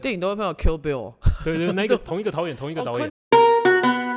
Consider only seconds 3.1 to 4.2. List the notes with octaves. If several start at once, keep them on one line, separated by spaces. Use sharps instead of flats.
A#4
F#4
B3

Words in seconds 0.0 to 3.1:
电影都会喷到 Kill Bill，对对，那个 同一个导演，同一个哦导演。